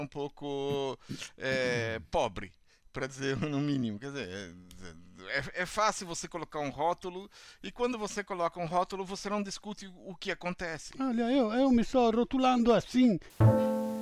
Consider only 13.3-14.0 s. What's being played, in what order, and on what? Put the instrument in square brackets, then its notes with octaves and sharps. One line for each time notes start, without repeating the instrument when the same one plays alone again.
[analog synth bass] A2 [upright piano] D4
[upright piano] A3 C4